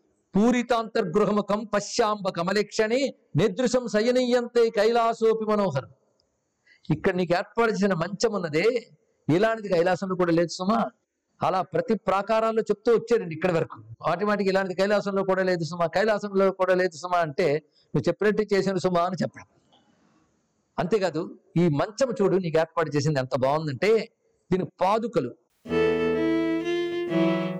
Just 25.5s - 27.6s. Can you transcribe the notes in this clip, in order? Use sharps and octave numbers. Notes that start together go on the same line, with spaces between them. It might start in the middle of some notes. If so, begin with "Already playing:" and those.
E2 B3 A4
E4
F4
E3 F#3 E4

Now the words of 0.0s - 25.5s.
పూరితాంతర్గృహముఖం పశ్యాంబ కమలేక్షణి నిదృశం శయనీయంతే కైలాసోపి మనోహరం. ఇక్కడ నీకు ఏర్పాటు చేసిన మంచం ఉన్నదే ఇలాంటిది కైలాసంలో కూడా లేదు సుమా. అలా ప్రతి ప్రాకారాల్లో చెప్తూ వచ్చారండి ఇక్కడి వరకు. వాటి వాటికి కైలాసంలో కూడా లేదు సుమా కైలాసంలో కూడా లేదు సుమా అంటే నువ్వు చెప్పినట్టు చేసిన సుమా అని చెప్పడం. అంతేకాదు ఈ మంచం చూడు నీకు ఏర్పాటు చేసింది ఎంత బాగుందంటే దీని పాదుకలు